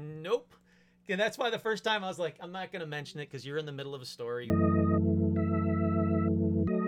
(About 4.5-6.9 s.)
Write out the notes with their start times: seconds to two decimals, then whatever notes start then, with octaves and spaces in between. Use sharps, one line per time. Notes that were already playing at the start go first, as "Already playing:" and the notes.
Already playing: F#2 E3 A3 D#5
5.36 E5
6.67 F#3 A3 D#5